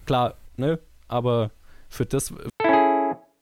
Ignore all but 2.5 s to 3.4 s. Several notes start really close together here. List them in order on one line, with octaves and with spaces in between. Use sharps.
A4 E4 C#4 G#4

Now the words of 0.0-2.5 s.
klar, ne, aber für das, für